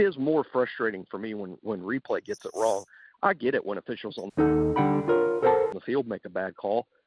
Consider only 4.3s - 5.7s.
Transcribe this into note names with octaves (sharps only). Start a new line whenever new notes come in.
D#2 D#4 A4 F#5
D3 G3 F#5 G5 B5
F4 A#4 C#5
A4 A#4 C5 D#5 F#5 A5